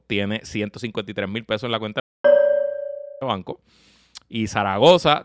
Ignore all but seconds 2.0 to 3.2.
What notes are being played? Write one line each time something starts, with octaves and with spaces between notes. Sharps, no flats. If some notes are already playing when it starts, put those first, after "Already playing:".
C#5 D5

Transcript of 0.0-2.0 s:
tiene 153 mil pesos en la cuenta